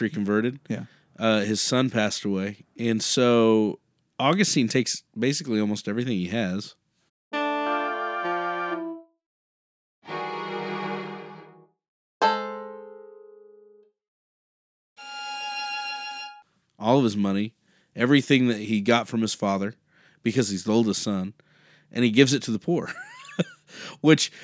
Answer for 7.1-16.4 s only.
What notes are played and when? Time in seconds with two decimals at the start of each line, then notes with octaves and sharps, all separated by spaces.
7.33 A3 D4
7.66 F4 D5 G5
8.24 F3
8.69 E4
10.06 D#3 E3 G3 F#4 G#4 A#4
12.22 G#3 A4 C5
15.03 G#5 F6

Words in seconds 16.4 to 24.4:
all of his money, everything that he got from his father, because he's the oldest son, and he gives it to the poor. Which,